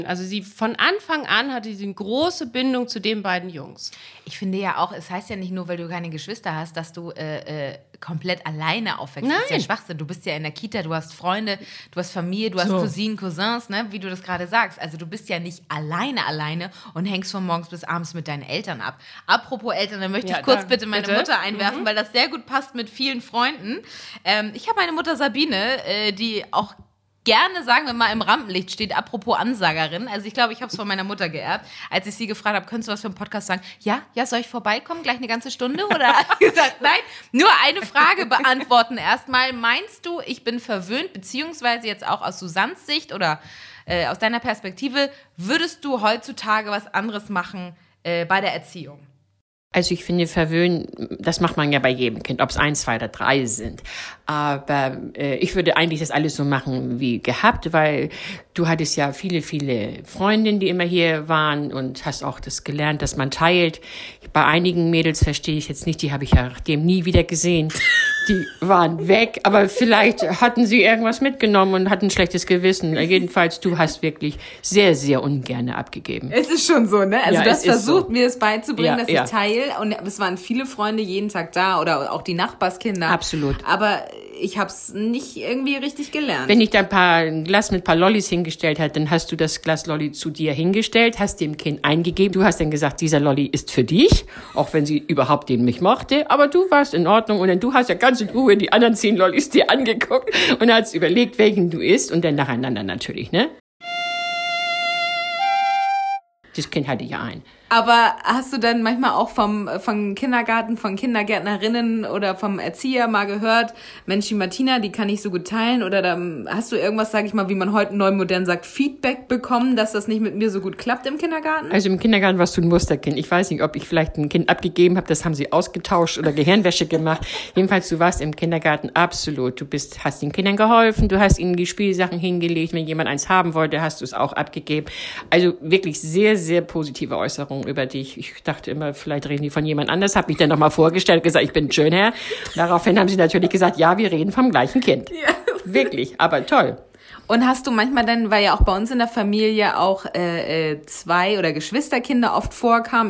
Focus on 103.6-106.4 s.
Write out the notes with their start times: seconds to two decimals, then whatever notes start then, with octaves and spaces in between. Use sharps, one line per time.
103.85 F5
105.39 G5